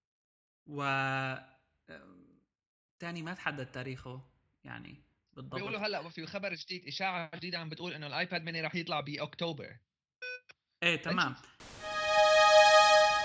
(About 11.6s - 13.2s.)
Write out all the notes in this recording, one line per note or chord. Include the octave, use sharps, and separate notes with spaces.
D#5 G#5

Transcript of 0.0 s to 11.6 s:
و تاني ما تحدد تاريخه يعني بالضبط. بيقولوا هلأ في خبر جديد إشاعة جديدة عم بتقول إنه الآيباد ميني راح يطلع بأكتوبر. إيه تمام.